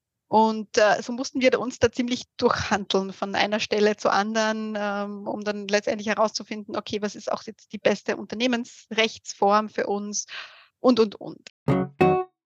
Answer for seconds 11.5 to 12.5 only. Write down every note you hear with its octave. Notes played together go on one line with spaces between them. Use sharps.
C#2 C#3 F#3
F2 D#3 F#3 F#4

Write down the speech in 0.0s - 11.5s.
Und äh, so mussten wir uns da ziemlich durchhandeln von einer Stelle zur anderen, ähm, um dann letztendlich herauszufinden, okay, was ist auch jetzt die beste Unternehmensrechtsform für uns und, und, und.